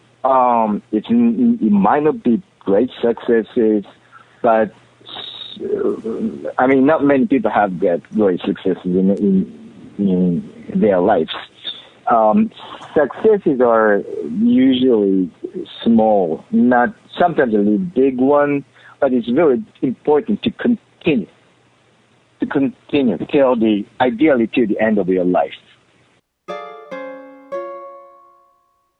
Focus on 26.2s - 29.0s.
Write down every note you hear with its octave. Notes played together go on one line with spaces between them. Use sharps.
G#4 A4 D5 F5
C#4 C5
F4 C#5